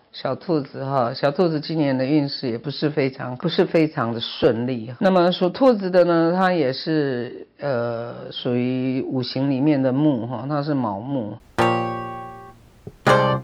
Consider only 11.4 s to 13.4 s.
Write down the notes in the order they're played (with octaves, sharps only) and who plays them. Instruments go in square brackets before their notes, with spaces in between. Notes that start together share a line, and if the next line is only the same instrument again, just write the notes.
[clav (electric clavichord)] A#2 F3 [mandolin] G4 C#5
[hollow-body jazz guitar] C2 C5 [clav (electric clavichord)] G3 G#3 [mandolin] A4 D5